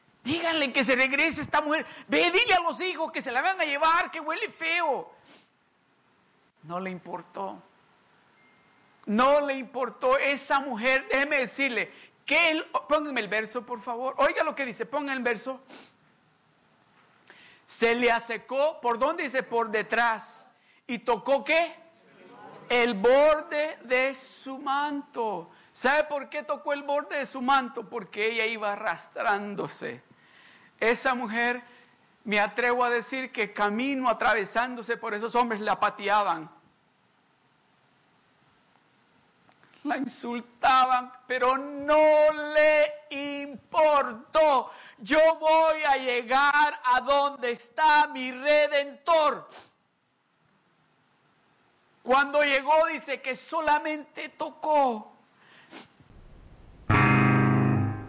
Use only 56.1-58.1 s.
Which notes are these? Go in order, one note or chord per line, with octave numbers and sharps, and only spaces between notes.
G#2 C3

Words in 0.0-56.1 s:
Díganle que se regrese esta mujer. Ve, dile a los hijos que se la van a llevar, que huele feo. No le importó. No le importó esa mujer. Déjeme decirle que él, pónganme el verso, por favor. Oiga lo que dice, pongan el verso. Se le acercó, ¿por dónde dice? Por detrás y tocó qué? El borde de su manto. ¿Sabe por qué tocó el borde de su manto? Porque ella iba arrastrándose. Esa mujer, me atrevo a decir que camino atravesándose por esos hombres la pateaban. La insultaban, pero no le importó. Yo voy a llegar a donde está mi redentor. Cuando llegó dice que solamente tocó.